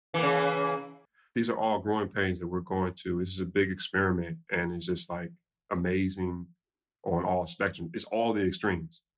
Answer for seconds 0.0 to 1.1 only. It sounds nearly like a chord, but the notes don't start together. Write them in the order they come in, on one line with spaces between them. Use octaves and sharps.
E3 A#3 C#3